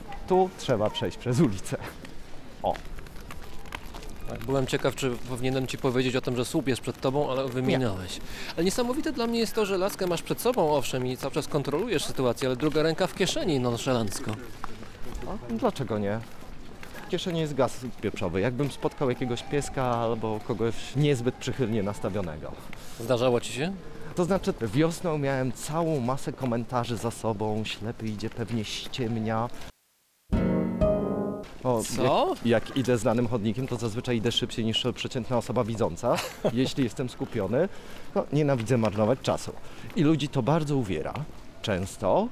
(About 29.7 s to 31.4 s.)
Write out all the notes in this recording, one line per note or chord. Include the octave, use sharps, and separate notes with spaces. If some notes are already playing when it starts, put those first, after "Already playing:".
G#2 C3 D#3 F#3 A3 A#3
A1 D3 G3 G#3 D#5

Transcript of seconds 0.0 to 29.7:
Tu trzeba przejść przez ulicę. O, Tak, Byłem ciekaw, czy powinienem Ci powiedzieć o tym, że słup jest przed Tobą, ale wyminąłeś. Ale niesamowite dla mnie jest to, że laskę masz przed sobą, owszem, i cały czas kontrolujesz sytuację, ale druga ręka w kieszeni nonszalancko. a dlaczego nie? W kieszeni jest gaz pieprzowy. Jakbym spotkał jakiegoś pieska albo kogoś niezbyt przychylnie nastawionego. Zdarzało Ci się? To znaczy wiośną miałem całą masę komentarzy za sobą, ślepy idzie, pewnie ściemnia.